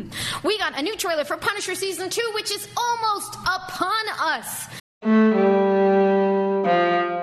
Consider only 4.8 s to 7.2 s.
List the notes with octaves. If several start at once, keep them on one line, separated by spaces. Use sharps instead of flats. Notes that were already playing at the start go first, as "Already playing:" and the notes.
A3
G3
F3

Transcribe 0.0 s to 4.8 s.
We got a new trailer for Punisher Season 2, which is almost upon us